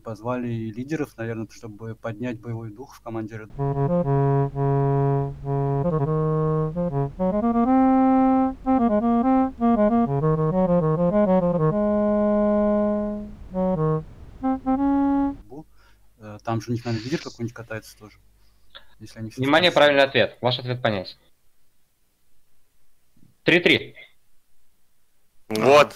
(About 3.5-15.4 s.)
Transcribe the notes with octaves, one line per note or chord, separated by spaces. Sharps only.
C#3
C#3
F3
C#3
C#3
C#3
F3
D#3
C#3
D#3
F3
C#3
F#3
G#3
A#3
A#3
C4
C4
A#3
G#3
A#3
C4
A#3
G#3
A#3
C#3
D#3
D#3
F#3
F3
D#3
F3
G#3
F#3
F3
F3
D#3
G#3
F#3
D#3
C4
C4
C#4